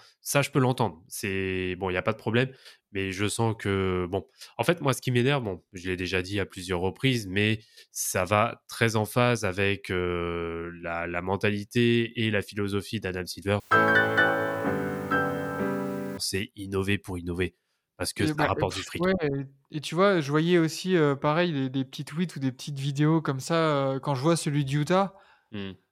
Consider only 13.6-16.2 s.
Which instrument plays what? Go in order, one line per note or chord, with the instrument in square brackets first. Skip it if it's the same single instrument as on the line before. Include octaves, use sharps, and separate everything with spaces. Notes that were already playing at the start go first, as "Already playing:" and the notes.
[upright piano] A2 E3 A3 C#4 E6 G6
G6
F#6 A6
A2 E3 A3 C#4 F#6 A6
F#2 D3 G3 B3
F#2 D3 G3 B3 E6 G6
C#3 G3 B3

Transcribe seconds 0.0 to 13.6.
Ça, je peux l'entendre. C'est bon, il n'y a pas de problème. Mais je sens que, bon, en fait, moi, ce qui m'énerve, bon, je l'ai déjà dit à plusieurs reprises, mais ça va très en phase avec euh, la, la mentalité et la philosophie d'Adam Silver,